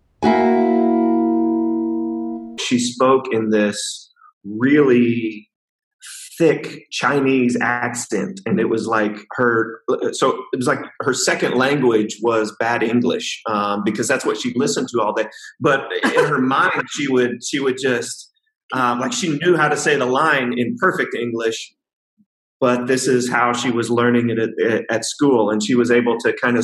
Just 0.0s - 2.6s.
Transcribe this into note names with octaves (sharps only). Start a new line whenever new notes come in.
A#3 E4 F#4 G#5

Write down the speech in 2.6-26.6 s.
she spoke in this really thick Chinese accent, and it was like her. So it was like her second language was bad English um, because that's what she listened to all day. But in her mind, she would she would just um, like she knew how to say the line in perfect English. But this is how she was learning it at, at school, and she was able to kind of